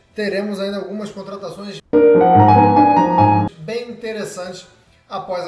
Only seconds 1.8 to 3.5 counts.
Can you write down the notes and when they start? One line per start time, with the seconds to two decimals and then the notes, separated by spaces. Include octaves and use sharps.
1.93 D4 A#4
2.14 F3
2.21 F#5
2.35 G#2 A#5
2.48 G#5
2.55 B3
2.76 D4 G#5
2.96 F3 A#5
3.18 G#2 G#5